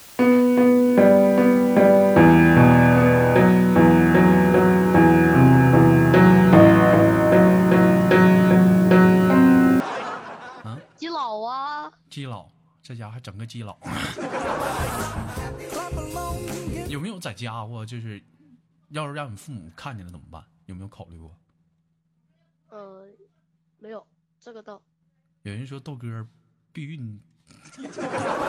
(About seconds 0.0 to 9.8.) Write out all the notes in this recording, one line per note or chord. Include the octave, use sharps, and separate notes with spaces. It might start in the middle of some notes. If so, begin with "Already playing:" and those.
B3
B3
G3
B3
G3
E2
B2
B3
F#3
E2
F#3
F#3
E2
C3
E2
F#3
A1
A1
F#3
F#3
F#3
F#3
F#3
C4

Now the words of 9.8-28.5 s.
基佬啊，基佬，这家伙还整个基佬。有没有在家过？就是要是让你父母看见了怎么办？有没有考虑过？呃，没有这个倒。有人说豆哥避孕